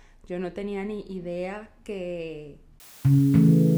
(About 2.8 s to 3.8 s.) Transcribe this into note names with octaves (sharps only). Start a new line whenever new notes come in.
C#3
E3 A3